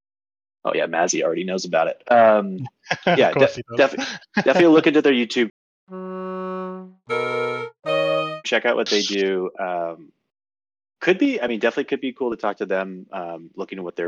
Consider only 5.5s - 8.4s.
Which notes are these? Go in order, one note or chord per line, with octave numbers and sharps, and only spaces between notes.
F#3
B2 A4 A#4
D#3 C#5 D#5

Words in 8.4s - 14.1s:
Check out what they do. Um, could be. I mean, definitely could be cool to talk to them, um, looking at what they're